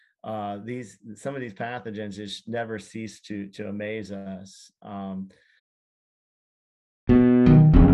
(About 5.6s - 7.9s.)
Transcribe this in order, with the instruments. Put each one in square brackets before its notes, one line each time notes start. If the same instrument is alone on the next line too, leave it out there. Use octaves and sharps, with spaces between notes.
[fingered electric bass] B2
[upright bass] D#3
[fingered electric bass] F2 C#3 [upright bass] C4 D4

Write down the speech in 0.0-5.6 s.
uh, these some of these pathogens just never cease to to amaze us. Um,